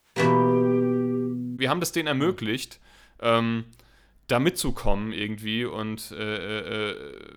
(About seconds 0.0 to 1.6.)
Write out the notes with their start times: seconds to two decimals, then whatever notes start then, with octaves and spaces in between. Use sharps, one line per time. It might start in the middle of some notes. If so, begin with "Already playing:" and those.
0.16 B2 E3 A#3 G4